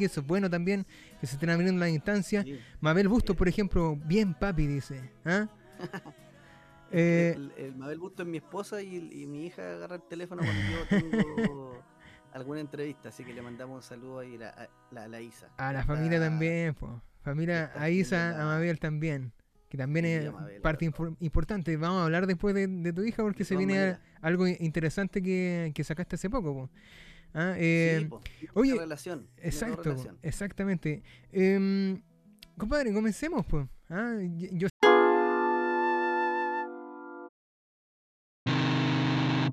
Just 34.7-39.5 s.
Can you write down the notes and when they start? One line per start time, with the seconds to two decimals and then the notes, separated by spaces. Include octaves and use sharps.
34.83 B3 D4 F4 G#4 A5
38.47 C3 D#3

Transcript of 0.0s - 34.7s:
que eso es bueno también, que se estén abriendo las instancias. Sí. Mabel Busto, por ejemplo, bien papi, dice. ¿ah? Eh, el, el Mabel Busto es mi esposa y, y mi hija agarra el teléfono cuando yo tengo alguna entrevista, así que le mandamos un saludo ahí a la, a la, a la Isa. A la Está- familia también, po. Familia a Isa, a Mabel también. Que también es Mabel, parte importante. Vamos a hablar después de, de tu hija porque De se viene algo interesante que, que sacaste hace poco. po. Ah, eh, Sí, po, tiene oye, relación, exacto, relación. exactamente. Em, compadre, comencemos, pues. Ah, yo